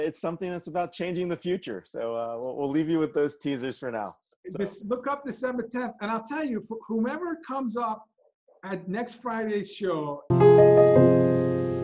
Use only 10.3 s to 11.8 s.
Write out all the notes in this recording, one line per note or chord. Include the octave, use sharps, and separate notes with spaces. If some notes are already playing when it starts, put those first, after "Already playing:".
Already playing: C3 F3 C4
G#4
D#5
D#5
C3 F3 C4 C5